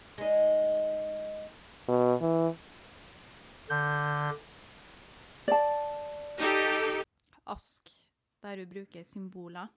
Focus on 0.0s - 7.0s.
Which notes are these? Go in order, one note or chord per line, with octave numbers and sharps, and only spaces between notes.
G#3 D#4
B2
E3
D3 G6
D5 A5
D#4 G4 A4